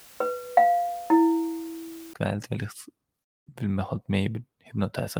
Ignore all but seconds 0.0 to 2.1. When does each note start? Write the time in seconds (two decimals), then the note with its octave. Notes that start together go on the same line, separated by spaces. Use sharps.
0.20 B4
0.57 F5
1.10 E4